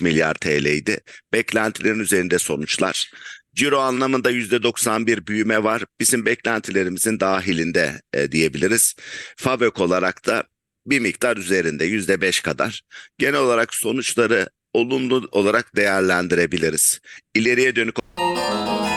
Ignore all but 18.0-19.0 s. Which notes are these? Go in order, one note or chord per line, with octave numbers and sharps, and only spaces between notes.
F3 A#5
B3 C5 D5 A5
G#2 E4
E3 G#3 A#3
F5 F#5 G#5 A5 B5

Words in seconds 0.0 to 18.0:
milyar TL'ydi. Beklentilerin üzerinde sonuçlar. Ciro anlamında %91 büyüme var. Bizim beklentilerimizin dahilinde e, diyebiliriz. Favök olarak da bir miktar üzerinde %5 kadar. Genel olarak sonuçları olumlu olarak değerlendirebiliriz. İleriye dönük